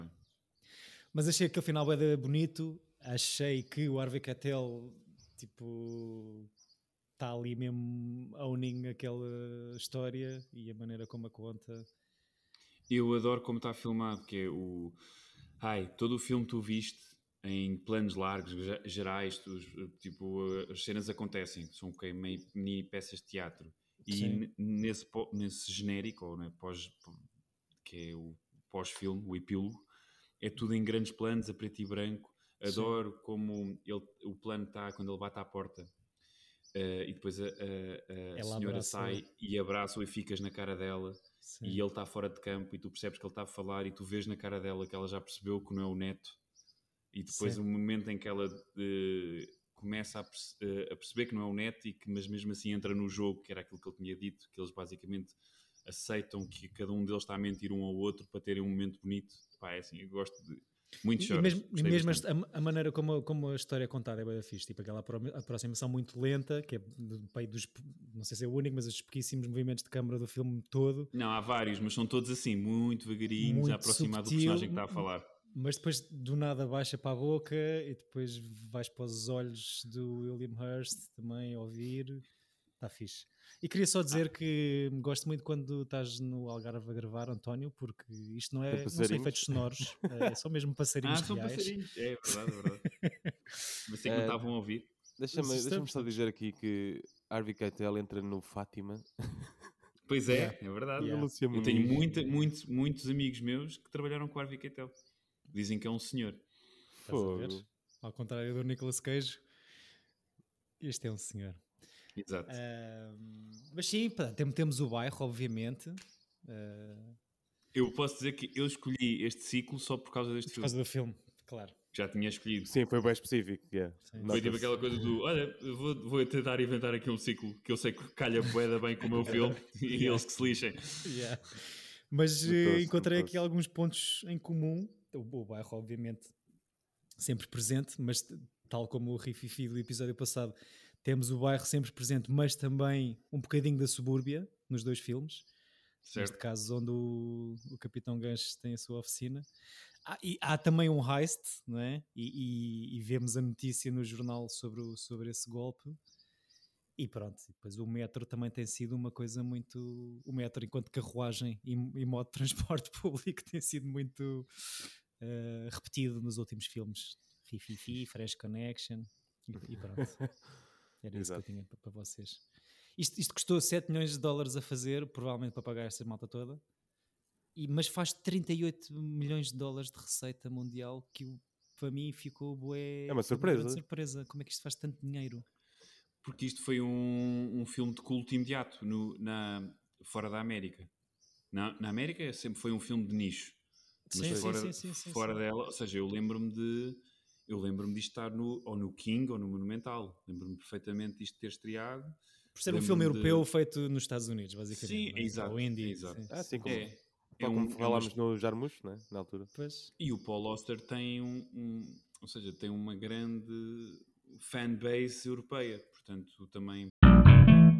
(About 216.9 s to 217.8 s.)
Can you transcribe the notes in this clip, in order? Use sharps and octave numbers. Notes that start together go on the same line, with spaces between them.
A#1 G3
F1 G2 A#2
E3 F3 A3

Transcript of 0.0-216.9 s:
bem. Mas achei que o final era bonito, achei que o Harvey Keitel, tipo, está ali mesmo owning aquela história e a maneira como a conta. Eu adoro como está filmado, que é o... Ai, todo o filme tu viste em planos largos, gerais, tipo, as cenas acontecem, são okay, meio mini peças de teatro. E nesse, nesse genérico, né, pós, que é o pós-filme, o epílogo, é tudo em grandes planos, a preto e branco. Adoro Sim. como ele, o plano está quando ele bate à porta uh, e depois a, a, a senhora sai e abraça-o e ficas na cara dela Sim. e ele está fora de campo e tu percebes que ele está a falar e tu vês na cara dela que ela já percebeu que não é o neto e depois o momento em que ela uh, começa a, perce uh, a, perceber que não é o neto, e que, mas mesmo assim entra no jogo, que era aquilo que ele tinha dito, que eles basicamente aceitam que cada um deles está a mentir um ao outro para terem um momento bonito. Pá, é assim, eu gosto de. Muito e mesmo, e mesmo a, a, maneira como, como a história é contada é bem fixe, tipo aquela aproximação muito lenta, que é do, dos, não sei se é o único, mas os pouquíssimos movimentos de câmara do filme todo. Não, há vários, mas são todos assim, muito devagarinhos, muito a aproximar subtil, do personagem que está a falar mas depois do nada baixa para a boca e depois vais para os olhos do William Hurst também a ouvir. Está fixe. E queria só dizer ah. que gosto muito quando estás no Algarve a gravar, António, porque isto não é não são efeitos sonoros, é só mesmo passarinhos. Ah, são reais. passarinhos, é verdade, é verdade. Mas sei que não é, estavam a ouvir. Deixa-me deixa só dizer aqui que Harvey Keitel entra no Fátima. Pois é, yeah. é verdade. Yeah. Eu tenho muita, muito, muitos amigos meus que trabalharam com Harvey Keitel. Dizem que é um senhor. Ao contrário do Nicolas Cage, este é um senhor. Exato. Uh, mas sim, temos o bairro, obviamente. Uh... Eu posso dizer que eu escolhi este ciclo só por causa deste por filme. Por causa do filme, claro. Já tinha escolhido. Sim, foi bem específico. Yeah. Foi tipo aquela coisa do: olha, vou, vou tentar inventar aqui um ciclo que eu sei que calha boeda bem com o meu filme e eles que se lixem. Yeah. Mas uh, encontrei aqui alguns pontos em comum o, o bairro, obviamente, sempre presente, mas tal como o Rififi do episódio passado, temos o bairro sempre presente, mas também um bocadinho da subúrbia nos dois filmes. Certo. Neste caso, onde o, o Capitão Gancho tem a sua oficina. Há, e há também um heist, não é? E, e, e, vemos a notícia no jornal sobre, o, sobre esse golpe. E pronto, depois o metro também tem sido uma coisa muito. O metro, enquanto carruagem e, e modo de transporte público, tem sido muito uh, repetido nos últimos filmes. Rififi, Fresh Connection e, e pronto. Era isso que eu tinha para, para vocês. Isto, isto custou 7 milhões de dólares a fazer, provavelmente para pagar essa malta toda, e, mas faz 38 milhões de dólares de receita mundial que para mim ficou bué, É uma surpresa. Uma surpresa. Como é que isto faz tanto dinheiro? Porque isto foi um, um filme de culto imediato no, na, fora da América. Na, na América sempre foi um filme de nicho. Mas sim, fora, sim, sim, fora dela, ou seja, eu lembro-me de eu lembro-me de estar no, ou no King ou no Monumental. Lembro-me perfeitamente disto ter estreado. Por ser um filme de... europeu feito nos Estados Unidos, basicamente. Sim, é? exato. Ou indie. Exato. Sim. Ah, sim, como, é, é um, falámos é no Jarmusch, né? na altura. Pois. E o Paul Auster tem um, um, ou seja, tem uma grande fanbase europeia, portanto, também